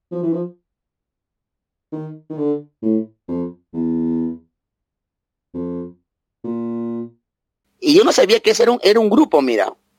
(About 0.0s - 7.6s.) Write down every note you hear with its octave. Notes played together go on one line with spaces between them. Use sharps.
F3
E3
F3
D#3
D#3
D3
A2
F2
E2
F2
A#2